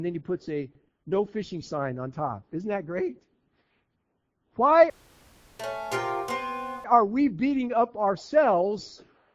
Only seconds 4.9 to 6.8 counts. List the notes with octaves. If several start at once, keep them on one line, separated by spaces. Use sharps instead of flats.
A3 C#4
C3 F4 A#4 G5
B3 C4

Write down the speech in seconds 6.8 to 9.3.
are we beating up ourselves